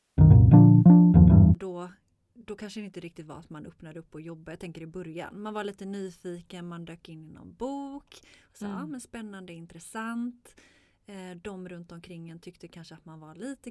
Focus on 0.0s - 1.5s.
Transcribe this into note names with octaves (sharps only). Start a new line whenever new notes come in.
C2 F#2 D#3
C2 F#2 A#2
A#2 D3 F3 D4
F3 D4
F#1 D#2 F3
G#1 E2 G2